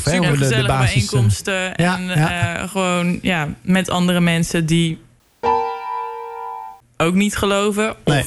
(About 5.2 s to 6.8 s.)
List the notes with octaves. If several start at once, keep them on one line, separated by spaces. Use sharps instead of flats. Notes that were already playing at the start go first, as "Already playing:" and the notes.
A#4 G5 A5 B5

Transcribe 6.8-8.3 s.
ook niet geloven. Of Nee.